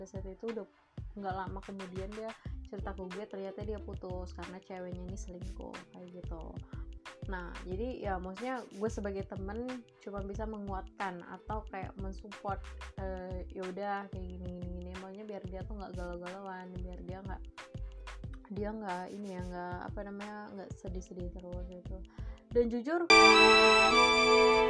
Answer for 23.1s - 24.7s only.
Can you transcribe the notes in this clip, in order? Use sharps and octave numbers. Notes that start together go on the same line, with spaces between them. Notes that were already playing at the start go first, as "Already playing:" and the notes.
Already playing: A3 E4 G4 D6
E6
B3 E4 A4 D6